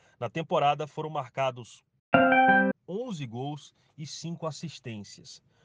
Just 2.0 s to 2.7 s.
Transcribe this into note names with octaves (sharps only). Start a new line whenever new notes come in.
C4 F5
G5
G3 G5